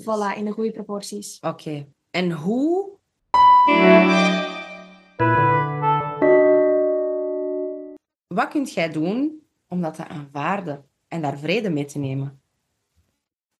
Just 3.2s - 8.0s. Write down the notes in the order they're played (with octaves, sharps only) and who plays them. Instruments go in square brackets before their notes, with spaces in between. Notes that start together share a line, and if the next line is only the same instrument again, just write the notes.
[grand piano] B5
[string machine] F#3 [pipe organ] A3 E4 F#4 [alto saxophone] D4
[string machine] D#5 [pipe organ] G5 D6
[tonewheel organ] A#2 E4 [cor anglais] B4
[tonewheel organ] D3
[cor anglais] A4
[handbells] D4 F#4 D5 D#5 B6